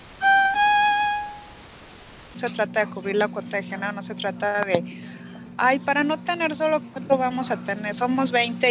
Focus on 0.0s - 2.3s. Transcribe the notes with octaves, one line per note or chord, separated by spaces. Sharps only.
G5
G#5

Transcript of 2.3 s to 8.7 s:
se trata de cubrir la cuota de género, no se trata de, ay, para no tener solo cuatro vamos a tener, somos 20